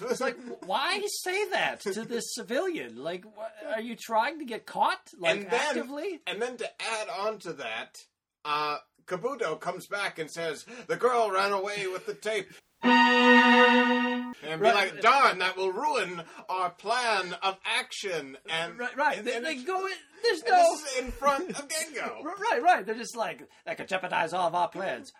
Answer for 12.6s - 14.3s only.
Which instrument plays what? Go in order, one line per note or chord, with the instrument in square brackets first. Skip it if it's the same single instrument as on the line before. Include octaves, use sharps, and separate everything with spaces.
[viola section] B3 A#5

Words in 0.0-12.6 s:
it's like why say that to this civilian? Like, what, are you trying to get caught? Like and then, actively? and then to add on to that, uh, Kabuto comes back and says, the girl ran away with the tape.